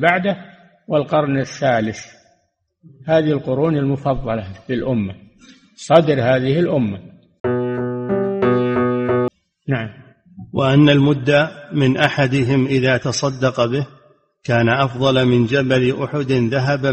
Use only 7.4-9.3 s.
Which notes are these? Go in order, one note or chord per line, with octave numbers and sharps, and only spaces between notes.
B2
B2
G3
B2
B2
B2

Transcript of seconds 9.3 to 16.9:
نعم. وأن المد من أحدهم إذا تصدق به كان أفضل من جبل أحد ذهبا